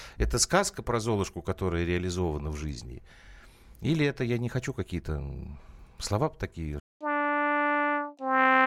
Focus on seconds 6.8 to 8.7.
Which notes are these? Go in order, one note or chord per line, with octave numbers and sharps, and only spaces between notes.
D4
C4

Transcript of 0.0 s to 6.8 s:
Это сказка про Золушку, которая реализована в жизни? Или это я не хочу какие-то слова такие,